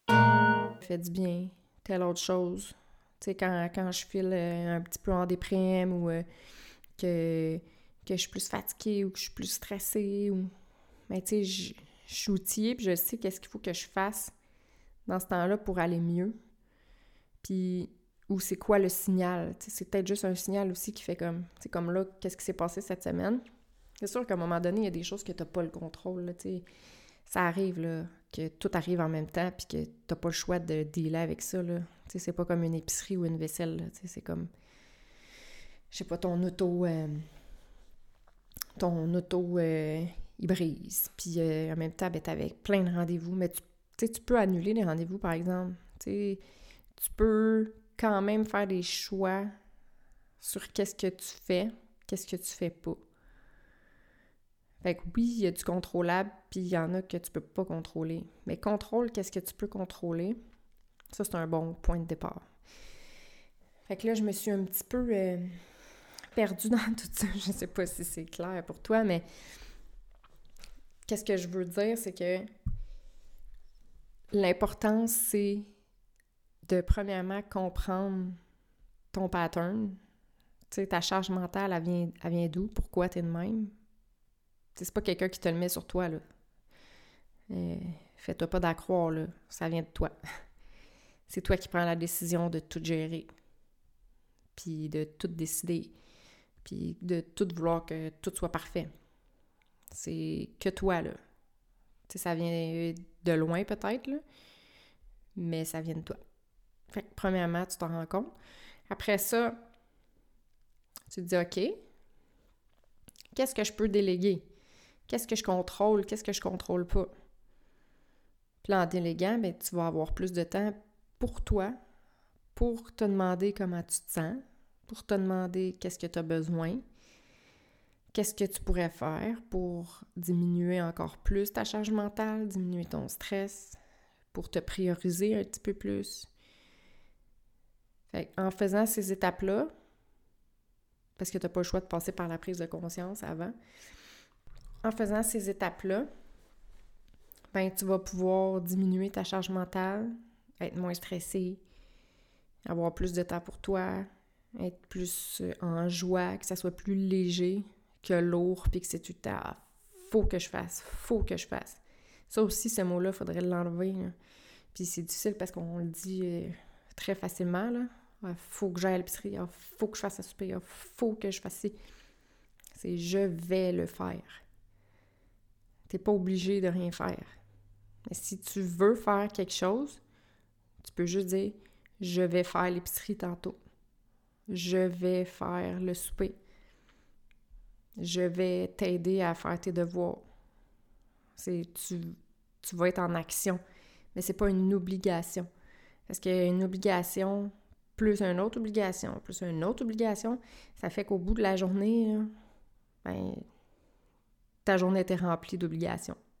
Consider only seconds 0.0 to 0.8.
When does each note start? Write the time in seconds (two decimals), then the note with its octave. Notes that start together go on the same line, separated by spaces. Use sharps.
0.09 E2 A#2 G#3 A3 A#4 F#6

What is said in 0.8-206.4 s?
fait du bien, telle autre chose. Tu sais, quand, quand je file euh, un petit peu en déprime ou euh, que, que je suis plus fatiguée ou que je suis plus stressée ou... Mais tu sais, je, suis outillée puis je sais qu'est-ce qu'il faut que je fasse dans ce temps-là pour aller mieux. Puis, ou c'est quoi le signal? C'est peut-être juste un signal aussi qui fait comme, c'est comme là, qu'est-ce qui s'est passé cette semaine? C'est sûr qu'à un moment donné, il y a des choses que tu n'as pas le contrôle, ça arrive, là, que tout arrive en même temps, puis que t'as pas le choix de dealer avec ça, là. Tu sais, c'est pas comme une épicerie ou une vaisselle, c'est comme, je sais pas, ton auto... Euh, ton auto, euh, il brise. Puis euh, en même temps, ben, avec plein de rendez-vous. Mais tu tu peux annuler les rendez-vous, par exemple. Tu sais, tu peux quand même faire des choix sur qu'est-ce que tu fais, qu'est-ce que tu fais pas. Fait que oui, il y a du contrôlable, puis il y en a que tu peux pas contrôler. Mais contrôle, qu'est-ce que tu peux contrôler? Ça, c'est un bon point de départ. Fait que là, je me suis un petit peu euh, perdue dans tout ça. Je sais pas si c'est clair pour toi, mais qu'est-ce que je veux dire, c'est que l'important, c'est de premièrement comprendre ton pattern. Tu sais, ta charge mentale, elle vient, elle vient d'où? Pourquoi tu es de même? C'est pas quelqu'un qui te le met sur toi, là. Euh, fais-toi pas d'accroire, là. Ça vient de toi. C'est toi qui prends la décision de tout gérer. Puis de tout décider. Puis de tout vouloir que tout soit parfait. C'est que toi, là. Tu ça vient de loin peut-être, là, mais ça vient de toi. Fait que, premièrement, tu t'en rends compte. Après ça, tu te dis, OK, qu'est-ce que je peux déléguer? Qu'est-ce que je contrôle? Qu'est-ce que je contrôle pas? Puis en déléguant, ben, tu vas avoir plus de temps pour toi, pour te demander comment tu te sens, pour te demander qu'est-ce que tu as besoin, qu'est-ce que tu pourrais faire pour diminuer encore plus ta charge mentale, diminuer ton stress, pour te prioriser un petit peu plus. en faisant ces étapes-là, parce que tu n'as pas le choix de passer par la prise de conscience avant, en faisant ces étapes-là, ben, tu vas pouvoir diminuer ta charge mentale, être moins stressé, avoir plus de temps pour toi, être plus euh, en joie, que ça soit plus léger que lourd, puis que c'est tout à faut que je fasse, faut que je fasse. Ça aussi, ce mot-là, il faudrait l'enlever. Puis c'est difficile parce qu'on le dit euh, très facilement, là. faut que j'aille à l'épicerie, faut que je fasse à souper, faut que je fasse. C'est je vais le faire. T'es pas obligé de rien faire. Mais si tu veux faire quelque chose, tu peux juste dire je vais faire l'épicerie tantôt. Je vais faire le souper. Je vais t'aider à faire tes devoirs. C'est tu, tu vas être en action, mais c'est pas une obligation. Parce qu'une obligation plus une autre obligation, plus une autre obligation, ça fait qu'au bout de la journée, ben, ta journée était remplie d'obligations.